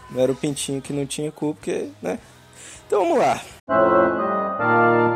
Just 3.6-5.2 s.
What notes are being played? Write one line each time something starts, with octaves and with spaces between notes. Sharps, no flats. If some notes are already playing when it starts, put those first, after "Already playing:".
F2 A2 C#4 C5 E5 F#6
G3 D#5
A#2 D#3 A#4 D5 F5 A5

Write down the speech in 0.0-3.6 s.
Não era o pintinho que não tinha cu, porque, né? Então vamos lá.